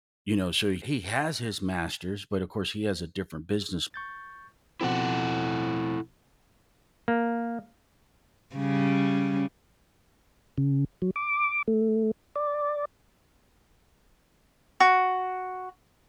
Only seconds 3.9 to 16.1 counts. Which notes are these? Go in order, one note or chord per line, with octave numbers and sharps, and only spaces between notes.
C#6 G6 A6
B2 F3 C4 E4 A4 F#5
A#3
C#3 G3 C#4
C#3
F#3
D6
A3
D5
F#4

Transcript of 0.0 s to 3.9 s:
You know, so he has his masters, but of course, he has a different business